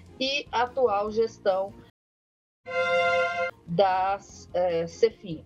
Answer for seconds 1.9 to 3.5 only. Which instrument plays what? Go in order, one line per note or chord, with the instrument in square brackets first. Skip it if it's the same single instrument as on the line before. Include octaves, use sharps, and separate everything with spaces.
[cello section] C5 F5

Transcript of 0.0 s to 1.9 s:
e a atual gestão